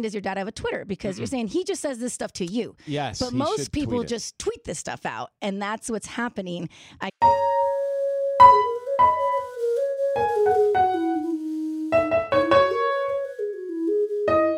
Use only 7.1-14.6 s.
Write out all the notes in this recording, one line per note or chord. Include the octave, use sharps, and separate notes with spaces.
C#5 A#5
B5
G#4
A#4
B4
C#5
D#5 B5
C#5
C#5
B4
A#4
C#5
C#5
A#4 G#5
A#4
G#4
F#5
A#4
G#4
F#4 F#5
E4
D#4
E4
D#4
E5
E5
D#4 C#5
E4
F#4 C#5
A#4
B4
C#5
B4
G#4
F#4
E4
G#4
G#4
E4 D#5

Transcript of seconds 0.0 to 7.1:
does your dad have a Twitter? Because you're saying he just says this stuff to you. Yes, But he most people tweet just tweet this stuff out. And that's what's happening, I